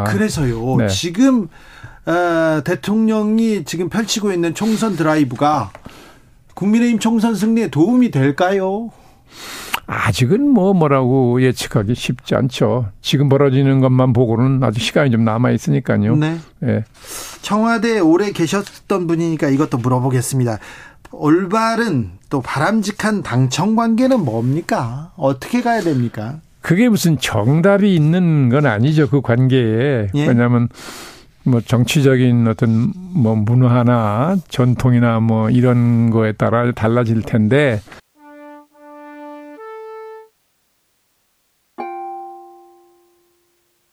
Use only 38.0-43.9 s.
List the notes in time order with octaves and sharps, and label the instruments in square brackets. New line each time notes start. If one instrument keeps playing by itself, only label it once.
[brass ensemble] D4
D4
A4
[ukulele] F4 G5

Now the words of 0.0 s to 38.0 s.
그래서요. 네. 지금 어, 대통령이 지금 펼치고 있는 총선 드라이브가 국민의힘 총선 승리에 도움이 될까요? 아직은 뭐 뭐라고 예측하기 쉽지 않죠. 지금 벌어지는 것만 보고는 아직 시간이 좀 남아 있으니까요. 네. 예. 청와대에 오래 계셨던 분이니까 이것도 물어보겠습니다. 올바른 또 바람직한 당청 관계는 뭡니까? 어떻게 가야 됩니까? 그게 무슨 정답이 있는 건 아니죠. 그 관계에. 예? 왜냐하면 뭐 정치적인 어떤 뭐 문화나 전통이나 뭐 이런 거에 따라 달라질 텐데